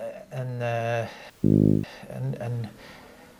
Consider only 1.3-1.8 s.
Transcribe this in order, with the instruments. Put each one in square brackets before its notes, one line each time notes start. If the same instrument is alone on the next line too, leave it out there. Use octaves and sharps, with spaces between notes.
[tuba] G#1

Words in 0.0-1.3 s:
ein, äh,